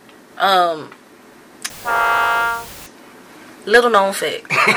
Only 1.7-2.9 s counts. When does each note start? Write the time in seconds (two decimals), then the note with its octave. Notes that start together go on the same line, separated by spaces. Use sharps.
1.85 E2 C#3 F3 A#3